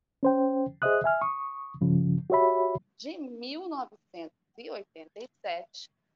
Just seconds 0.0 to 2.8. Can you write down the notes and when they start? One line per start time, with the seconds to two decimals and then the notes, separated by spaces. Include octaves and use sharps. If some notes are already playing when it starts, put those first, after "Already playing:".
0.23 C#4 C5 G5
0.82 G#4 C5 D#5 E5 D#6 F#6
1.04 E5 G#5 F6
1.21 C#6 D#6
1.81 G2 C#3 F3
2.30 F#4 G4 C#5 E5 B5